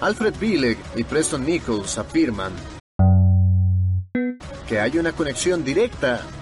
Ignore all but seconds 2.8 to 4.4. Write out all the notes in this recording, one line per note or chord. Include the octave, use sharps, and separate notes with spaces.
F#2
B3